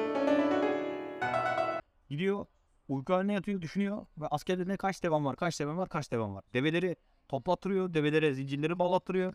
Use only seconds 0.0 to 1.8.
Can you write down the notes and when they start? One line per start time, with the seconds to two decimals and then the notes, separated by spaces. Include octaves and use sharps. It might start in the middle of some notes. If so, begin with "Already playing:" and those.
Already playing: A3 D4
0.15 C#4
0.27 D4
0.39 E4
0.51 F#4
0.62 G#4
1.22 B2 F#5
1.34 E5
1.45 F#5
1.58 E5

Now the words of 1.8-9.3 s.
Gidiyor uyku haline yatıyor düşünüyor ve askerlerine kaç devam var kaç devam var kaç devam var. Develeri toplattırıyor develere zincirleri bağlattırıyor.